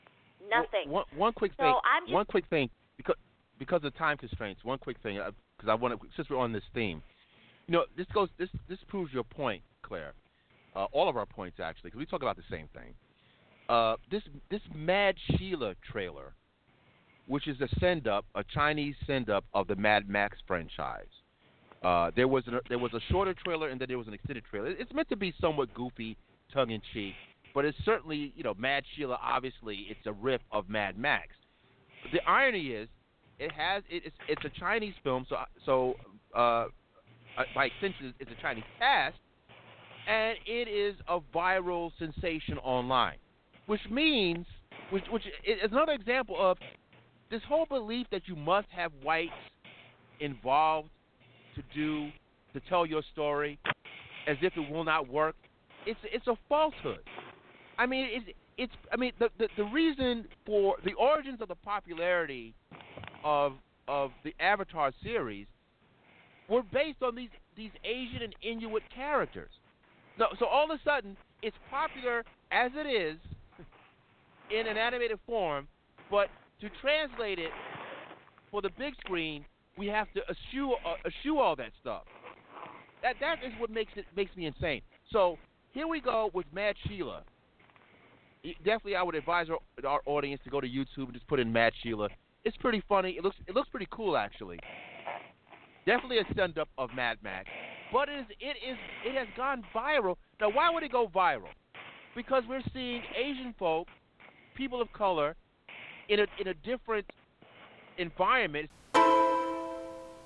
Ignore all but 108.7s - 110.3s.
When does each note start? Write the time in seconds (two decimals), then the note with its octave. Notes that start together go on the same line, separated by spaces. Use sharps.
108.94 E4 A4 C5